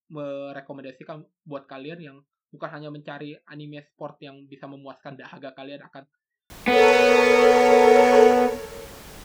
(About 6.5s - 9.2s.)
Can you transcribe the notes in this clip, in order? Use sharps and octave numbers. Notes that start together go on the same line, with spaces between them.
B3 A4 A#4 C#5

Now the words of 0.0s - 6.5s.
merekomendasikan buat kalian yang bukan hanya mencari anime sport yang bisa memuaskan dahaga kalian akan